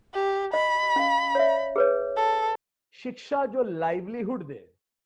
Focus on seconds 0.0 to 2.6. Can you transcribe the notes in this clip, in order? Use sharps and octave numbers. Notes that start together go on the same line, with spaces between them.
G4
D#5 B5
C#4 F5
C#5 D5 E5
G#4 B4 C#5
A4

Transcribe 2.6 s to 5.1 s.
शिक्षा जो लाइवलीहुड दे